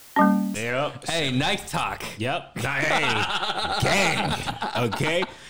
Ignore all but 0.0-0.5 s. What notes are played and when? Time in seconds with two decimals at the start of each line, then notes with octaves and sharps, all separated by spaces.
0.16 C#4
0.19 G3
0.21 A#3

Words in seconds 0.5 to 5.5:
Yep. Hey, nice talk. Yep. Hey, gang. Okay.